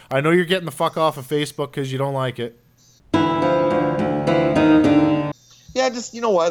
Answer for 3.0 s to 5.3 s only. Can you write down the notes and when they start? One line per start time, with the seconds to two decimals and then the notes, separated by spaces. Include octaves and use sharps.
3.13 D2 E3 E4
3.42 F3
3.71 D2
3.99 D2
4.27 E3 F3 E4
4.55 D#2 D#3 D#4
4.84 D#2 D3 D4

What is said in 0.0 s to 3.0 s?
I know you're getting the fuck off of Facebook because you don't like it.